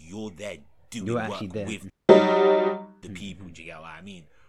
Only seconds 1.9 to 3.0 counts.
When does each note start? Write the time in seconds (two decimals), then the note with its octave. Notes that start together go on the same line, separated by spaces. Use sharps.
2.09 F#3 G3 D#4